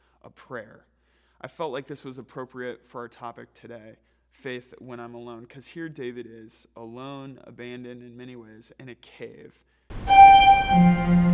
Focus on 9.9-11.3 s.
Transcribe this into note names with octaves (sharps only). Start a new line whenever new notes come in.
G5
F3